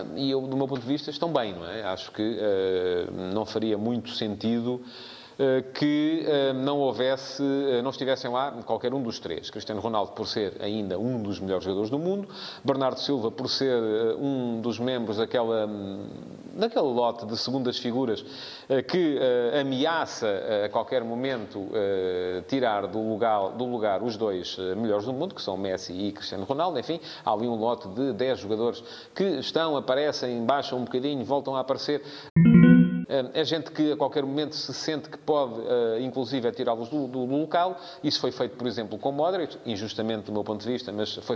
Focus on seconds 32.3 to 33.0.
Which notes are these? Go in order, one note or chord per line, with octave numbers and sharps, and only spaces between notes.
E3
A#3
F3
B3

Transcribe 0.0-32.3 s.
e eu, do meu ponto de vista, estão bem, não é? Acho que não faria muito sentido eh, que eh, não houvesse, eh, não estivessem lá qualquer um dos três. Cristiano Ronaldo, por ser ainda um dos melhores jogadores do mundo, Bernardo Silva, por ser um dos membros daquela, hum, daquele lote de segundas figuras que ameaça a qualquer momento tirar do lugar, do lugar os dois melhores do mundo, que são Messi e Cristiano Ronaldo. Enfim, há ali um lote de 10 jogadores que estão, aparecem, baixam um bocadinho, voltam a aparecer.